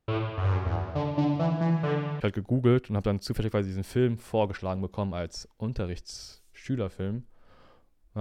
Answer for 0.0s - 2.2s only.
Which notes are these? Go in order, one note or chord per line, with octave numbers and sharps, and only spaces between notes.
A2
F#2
G2
F#2
E2
D3
D3
E3
E3
D3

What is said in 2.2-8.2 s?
ich halt gegoogelt und habe dann zufälligerweise diesen Film vorgeschlagen bekommen als Unterrichtsschülerfilm. Dann